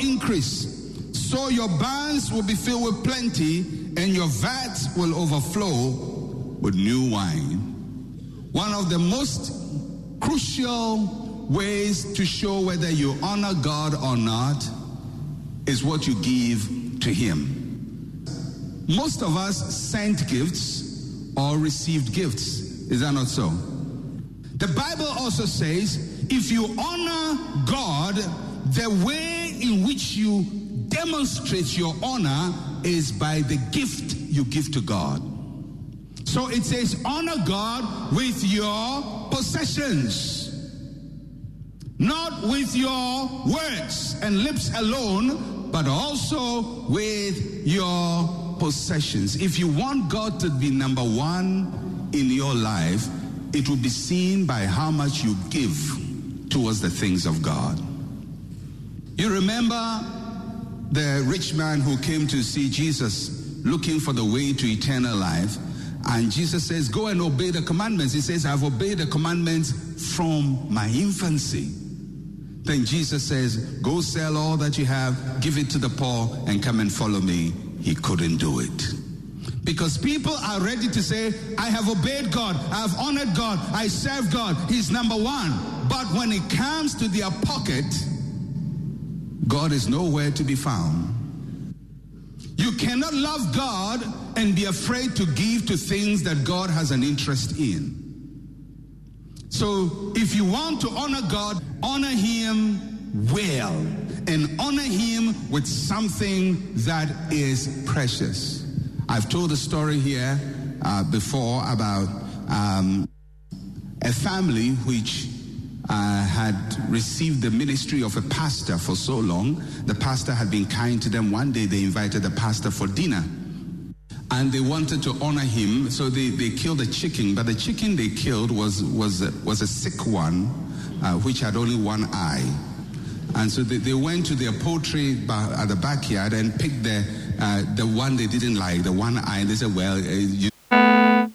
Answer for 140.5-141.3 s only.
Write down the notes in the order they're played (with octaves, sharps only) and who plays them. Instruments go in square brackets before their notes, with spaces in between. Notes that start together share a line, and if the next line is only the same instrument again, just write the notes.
[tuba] A3 [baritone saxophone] B3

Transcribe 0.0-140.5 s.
increase. So your barns will be filled with plenty and your vats will overflow with new wine. One of the most crucial ways to show whether you honor God or not is what you give to Him. Most of us sent gifts or received gifts. Is that not so? The Bible also says if you honor God, the way in which you demonstrate your honor is by the gift you give to God. So it says, honor God with your possessions, not with your words and lips alone, but also with your possessions. If you want God to be number one in your life, it will be seen by how much you give towards the things of God. You remember the rich man who came to see Jesus looking for the way to eternal life. And Jesus says, Go and obey the commandments. He says, I've obeyed the commandments from my infancy. Then Jesus says, Go sell all that you have, give it to the poor, and come and follow me. He couldn't do it. Because people are ready to say, I have obeyed God, I have honored God, I serve God, He's number one. But when it comes to their pocket, God is nowhere to be found. You cannot love God and be afraid to give to things that God has an interest in. So if you want to honor God, honor Him well and honor Him with something that is precious. I've told a story here uh, before about um, a family which uh, had received the ministry of a pastor for so long. The pastor had been kind to them. One day they invited the pastor for dinner. And they wanted to honor him, so they, they killed a chicken. But the chicken they killed was, was, was a sick one, uh, which had only one eye. And so they, they went to their poultry ba- at the backyard and picked the, uh, the one they didn't like, the one eye. They said, well, uh, you